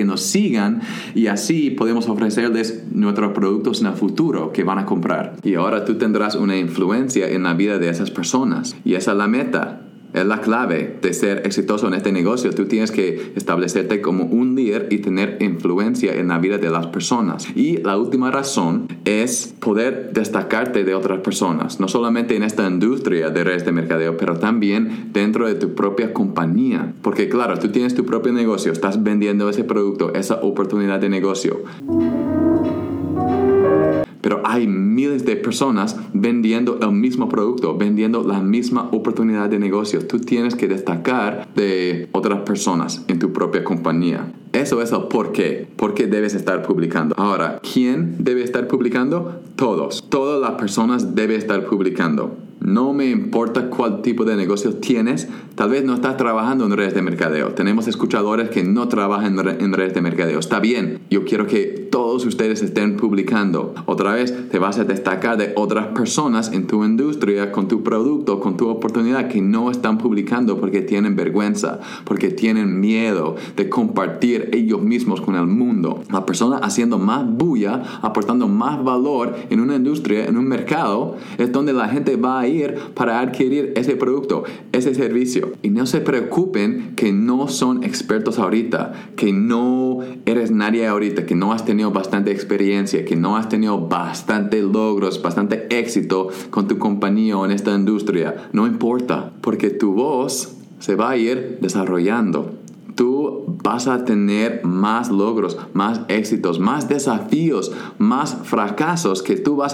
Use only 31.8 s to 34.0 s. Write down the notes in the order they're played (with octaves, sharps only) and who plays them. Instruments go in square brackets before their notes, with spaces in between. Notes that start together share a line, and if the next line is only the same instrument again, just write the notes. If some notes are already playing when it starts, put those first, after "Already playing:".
Already playing: [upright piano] C#3
G1 E4
G#3
D4
F#2
D#4
D#3 E4
G#1 F4
F#3
F#2
D#3
G#1 F#4
G#1 G4
G2 G4
D#3 C#5
D#5